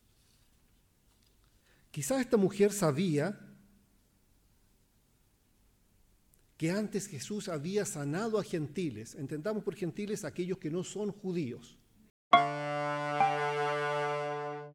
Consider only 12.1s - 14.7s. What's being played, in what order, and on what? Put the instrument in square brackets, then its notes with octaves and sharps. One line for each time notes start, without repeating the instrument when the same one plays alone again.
[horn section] D3 [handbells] F5 C#6
[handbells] G5